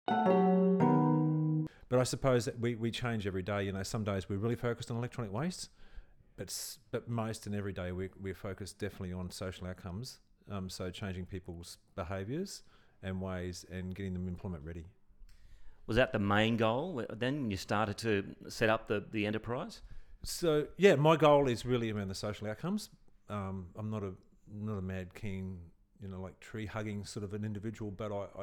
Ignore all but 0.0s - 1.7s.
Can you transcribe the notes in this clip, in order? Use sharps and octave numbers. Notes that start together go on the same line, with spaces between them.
A3 F#5
F#3 G4
D#3 B3